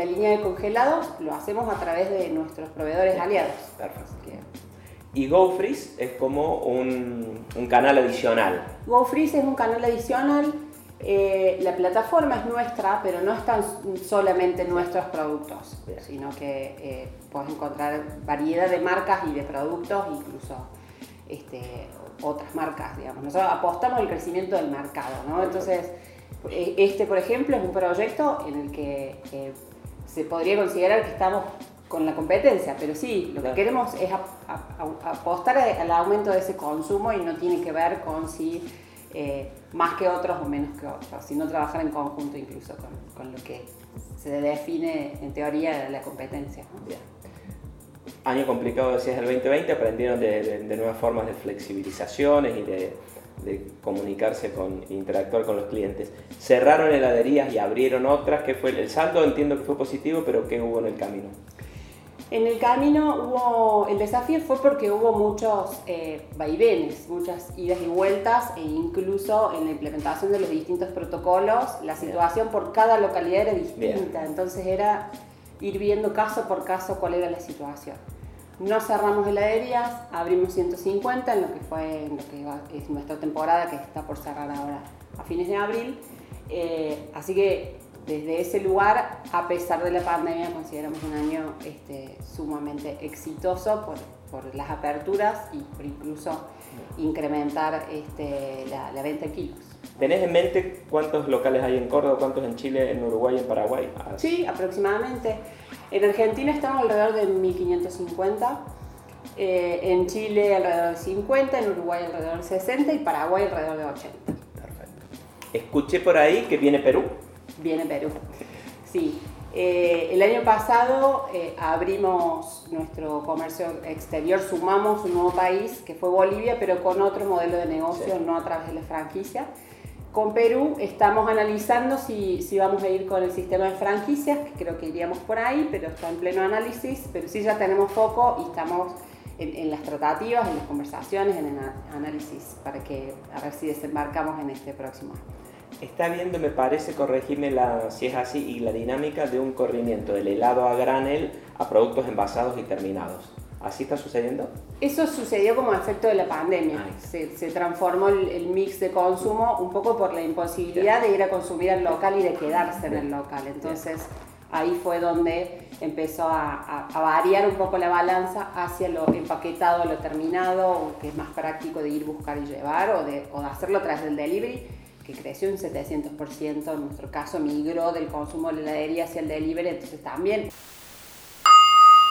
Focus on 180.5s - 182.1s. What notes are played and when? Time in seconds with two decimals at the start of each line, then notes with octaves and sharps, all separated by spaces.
181.46 D#6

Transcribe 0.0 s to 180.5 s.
línea de congelados lo hacemos a través de nuestros proveedores aliados. Perfecto. Y GoFreeze es como un, un canal adicional. GoFreeze es un canal adicional eh, la plataforma es nuestra, pero no están solamente nuestros productos, sino que eh, puedes encontrar variedad de marcas y de productos, incluso este, otras marcas, digamos. Nosotros apostamos al crecimiento del mercado, ¿no? Entonces, e, este, por ejemplo, es un proyecto en el que se podría considerar que estamos con la competencia, pero sí, lo que queremos es apostar al aumento de ese consumo y no tiene que ver con si eh, más que otros o menos que otros, sino trabajar en conjunto incluso con, lo que se define en teoría la competencia. Año complicado, decías, el 2020, aprendieron de, nuevas formas de flexibilizaciones y de, comunicarse con, interactuar con los clientes. Cerraron heladerías y abrieron otras, ¿qué fue el saldo? Entiendo que fue positivo, pero ¿qué hubo en el camino? En el camino hubo, el desafío fue porque hubo muchos eh, vaivenes, muchas idas y vueltas e incluso en la implementación de los distintos protocolos, la situación por cada localidad era distinta, entonces era ir viendo caso por caso cuál era la situación. No cerramos heladerías, abrimos 150 en lo que fue en lo que es nuestra temporada que está por cerrar ahora a fines de abril. Eh, así que desde ese lugar, a pesar de la pandemia, consideramos un año este, sumamente exitoso por, por las aperturas y por incluso incrementar este, la, la venta de kilos. ¿Tenés en mente cuántos locales hay en Córdoba, cuántos en Chile, en Uruguay en Paraguay? Ah, sí, aproximadamente. En Argentina estamos alrededor de 1550, eh, en Chile alrededor de 50, en Uruguay alrededor de 60 y Paraguay alrededor de 80. Perfecto. Escuché por ahí que viene Perú. Viene Perú, sí. Eh, el año pasado eh, abrimos nuestro comercio exterior, sumamos un nuevo país que fue Bolivia, pero con otro modelo de negocio, no a través de la franquicia. Con Perú estamos analizando si, si, vamos a ir con el sistema de franquicias, que creo que iríamos por ahí, pero está en pleno análisis, pero sí ya tenemos foco y estamos en, en las tratativas, en las conversaciones, en el análisis, para que a ver si desembarcamos en este próximo año. Está viendo, me parece, corregirme la, si es así, y la dinámica de un corrimiento del helado a granel a productos envasados y terminados. ¿Así está sucediendo? Eso sucedió como efecto de la pandemia. Se, transformó el, mix de consumo un poco por la imposibilidad de ir a consumir al local y de quedarse en el local. Entonces ahí fue donde empezó a, variar un poco la balanza hacia lo empaquetado, lo terminado, que es más práctico de ir buscar y llevar o de, o de hacerlo tras del delivery que creció un 700%, en nuestro caso migró del consumo de la heladería hacia el delivery, entonces también